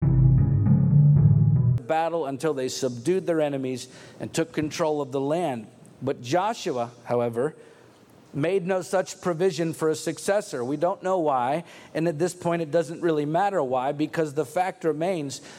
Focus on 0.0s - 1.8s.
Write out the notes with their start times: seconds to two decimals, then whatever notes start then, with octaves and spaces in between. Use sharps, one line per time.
0.02 G#1 C3 E3
0.38 G#2 C#3
0.66 C#3 F3 G#3
0.91 D3
1.16 A2 D3 E3
1.56 B2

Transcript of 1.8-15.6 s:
battle until they subdued their enemies and took control of the land. But Joshua, however, made no such provision for a successor. We don't know why, and at this point it doesn't really matter why, because the fact remains